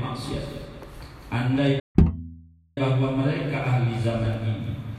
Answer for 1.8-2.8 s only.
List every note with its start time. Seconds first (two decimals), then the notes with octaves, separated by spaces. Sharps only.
1.98 E2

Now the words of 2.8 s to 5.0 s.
bahwa mereka ahli zaman ini